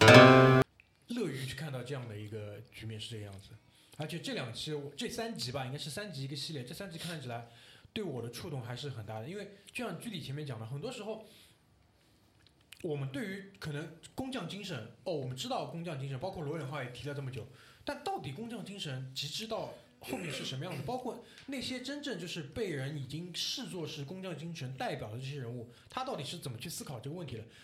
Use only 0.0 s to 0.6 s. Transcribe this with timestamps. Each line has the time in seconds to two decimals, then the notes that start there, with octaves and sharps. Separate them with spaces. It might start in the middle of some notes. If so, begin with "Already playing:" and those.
0.01 A2
0.08 B2
0.14 C3